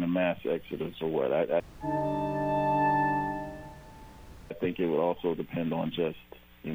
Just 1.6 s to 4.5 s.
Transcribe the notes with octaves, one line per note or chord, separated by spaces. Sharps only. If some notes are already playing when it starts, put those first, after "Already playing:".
D3 G3 D#4 A5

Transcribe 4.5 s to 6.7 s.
I think it would also depend on just you